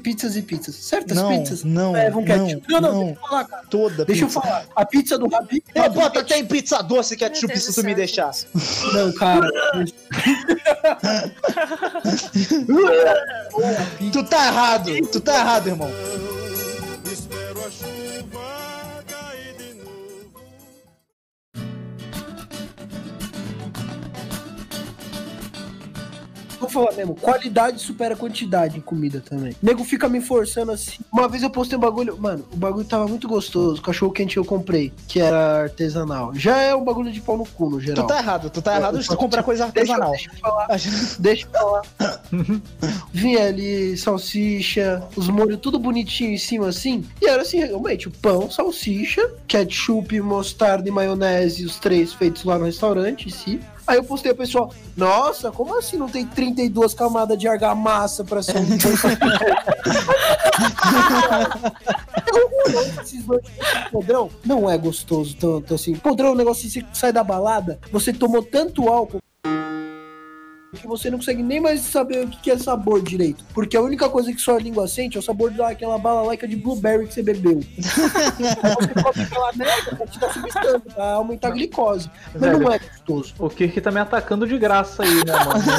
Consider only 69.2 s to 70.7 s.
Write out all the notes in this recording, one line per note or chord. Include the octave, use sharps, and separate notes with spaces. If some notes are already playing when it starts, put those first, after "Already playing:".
D#3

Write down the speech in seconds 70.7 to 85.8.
que você não consegue nem mais saber o que que é sabor direito. Porque a única coisa que sua língua sente é o sabor daquela bala laica de blueberry que você bebeu. Você come aquela merda pra te dar substância, pra aumentar a glicose. Mas não é gostoso. O Kirk tá me atacando de graça aí, né, mano?